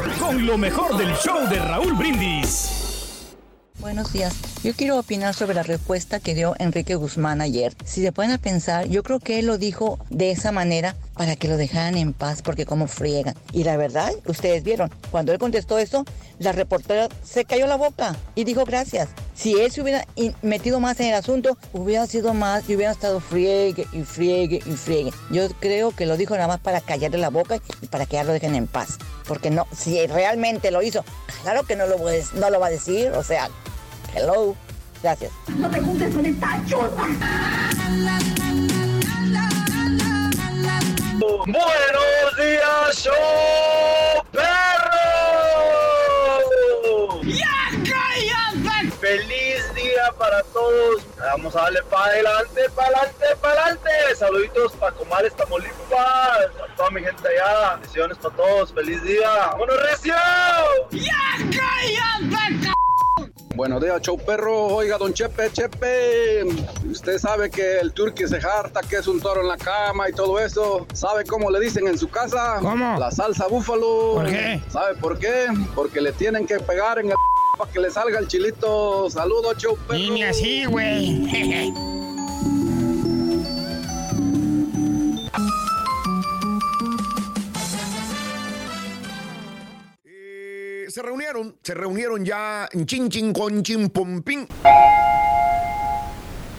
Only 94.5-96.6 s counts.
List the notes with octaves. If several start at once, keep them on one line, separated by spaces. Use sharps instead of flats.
F5 G#5